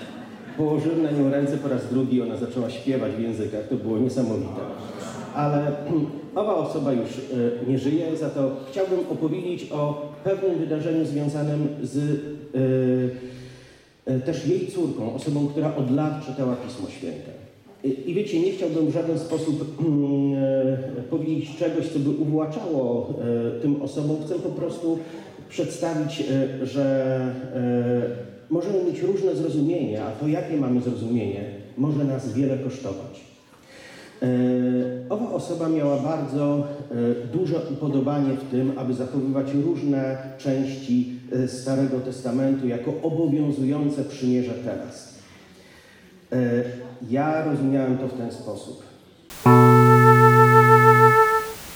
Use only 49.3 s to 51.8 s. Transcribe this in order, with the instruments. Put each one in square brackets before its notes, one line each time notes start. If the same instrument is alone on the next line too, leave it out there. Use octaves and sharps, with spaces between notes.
[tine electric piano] B2 [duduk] A4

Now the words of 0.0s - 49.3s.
Położyłem na nią ręce po raz drugi, ona zaczęła śpiewać w językach, to było niesamowite. Ale owa osoba już e, nie żyje, za to chciałbym opowiedzieć o pewnym wydarzeniu związanym z e, e, też jej córką, osobą, która od lat czytała Pismo Święte. I wiecie, nie chciałbym w żaden sposób mm, e, powiedzieć czegoś, co by uwłaczało e, tym osobom. Chcę po prostu przedstawić, e, że możemy mieć różne zrozumienie, a to jakie mamy zrozumienie, może nas wiele kosztować. Owa osoba miała bardzo duże upodobanie w tym, aby zachowywać różne części Starego Testamentu jako obowiązujące przymierze teraz. Ja rozumiałem to w ten sposób,